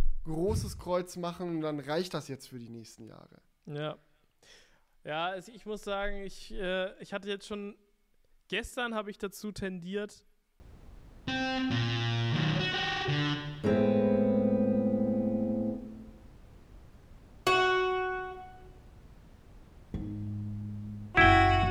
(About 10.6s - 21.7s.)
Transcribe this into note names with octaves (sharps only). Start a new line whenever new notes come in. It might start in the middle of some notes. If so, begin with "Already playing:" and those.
C4
A#2
D#3 F#3
F#4
F#4 G4
D3
A2 G#3 B3 C4
F#4
G#2
F#1 A#2 E4 F#4 G5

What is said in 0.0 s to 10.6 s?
großes Kreuz machen und dann reicht das jetzt für die nächsten Jahre. Ja. Ja, also ich muss sagen, ich, äh, ich hatte jetzt schon, gestern habe ich dazu tendiert,